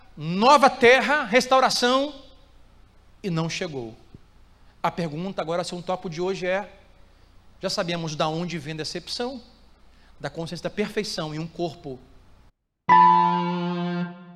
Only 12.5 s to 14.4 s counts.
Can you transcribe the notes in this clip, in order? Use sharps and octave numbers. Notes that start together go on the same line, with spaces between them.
F3 A5 B5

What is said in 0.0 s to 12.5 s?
nova terra, restauração e não chegou. A pergunta agora, se um topo de hoje é: já sabemos da onde vem decepção? Da consciência da perfeição em um corpo